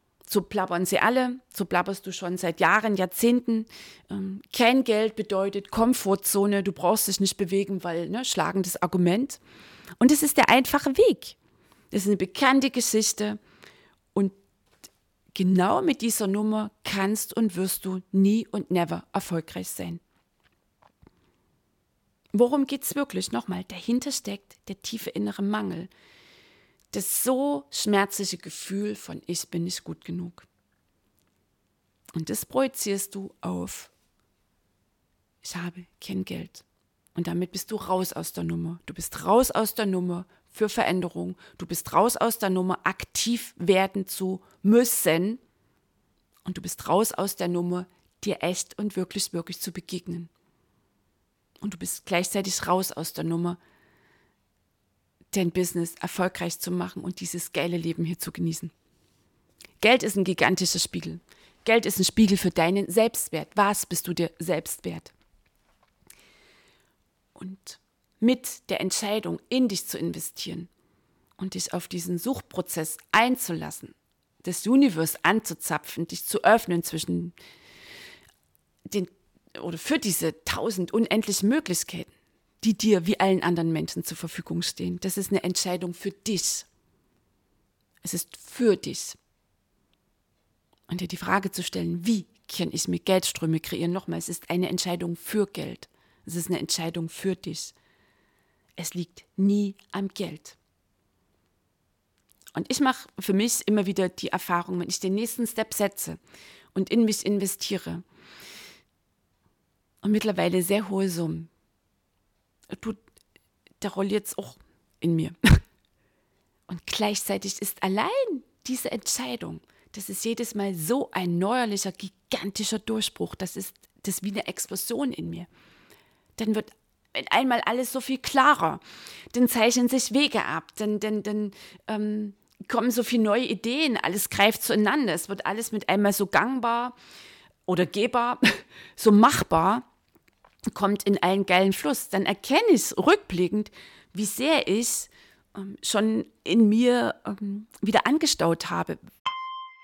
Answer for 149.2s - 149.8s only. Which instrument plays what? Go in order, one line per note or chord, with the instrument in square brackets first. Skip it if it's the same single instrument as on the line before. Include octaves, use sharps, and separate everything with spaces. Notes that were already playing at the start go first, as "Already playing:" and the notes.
[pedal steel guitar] C6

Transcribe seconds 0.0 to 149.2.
so plappern sie alle, so plapperst du schon seit Jahren, Jahrzehnten. Ähm, kein Geld bedeutet Komfortzone, du brauchst dich nicht bewegen, weil ne, schlagendes Argument. Und es ist der einfache Weg. Das ist eine bekannte Geschichte und genau mit dieser Nummer kannst und wirst du nie und never erfolgreich sein. Worum geht es wirklich? Nochmal, dahinter steckt der tiefe innere Mangel. Das so schmerzliche Gefühl von ich bin nicht gut genug. Und das projizierst du auf ich habe kein Geld. Und damit bist du raus aus der Nummer. Du bist raus aus der Nummer für Veränderung. Du bist raus aus der Nummer, aktiv werden zu müssen. Und du bist raus aus der Nummer, dir echt und wirklich, wirklich zu begegnen. Und du bist gleichzeitig raus aus der Nummer, dein Business erfolgreich zu machen und dieses geile Leben hier zu genießen. Geld ist ein gigantischer Spiegel. Geld ist ein Spiegel für deinen Selbstwert. Was bist du dir selbst wert? Und mit der Entscheidung, in dich zu investieren und dich auf diesen Suchprozess einzulassen, das Universum anzuzapfen, dich zu öffnen zwischen den oder für diese tausend unendlichen Möglichkeiten, die dir wie allen anderen Menschen zur Verfügung stehen. Das ist eine Entscheidung für dich. Es ist für dich. Und dir die Frage zu stellen, wie kann ich mir Geldströme kreieren? Nochmal, es ist eine Entscheidung für Geld. Es ist eine Entscheidung für dich. Es liegt nie am Geld. Und ich mache für mich immer wieder die Erfahrung, wenn ich den nächsten Step setze und in mich investiere und mittlerweile sehr hohe Summen, du, da rolliert es auch in mir. Und gleichzeitig ist allein diese Entscheidung, das ist jedes Mal so ein neuerlicher, gigantischer Durchbruch. Das ist das ist wie eine Explosion in mir dann wird einmal alles so viel klarer. Dann zeichnen sich Wege ab, dann, dann, dann ähm, kommen so viele neue Ideen, alles greift zueinander, es wird alles mit einmal so gangbar oder gehbar, so machbar, kommt in einen geilen Fluss. Dann erkenne ich rückblickend, wie sehr ich ähm, schon in mir ähm, wieder angestaut habe,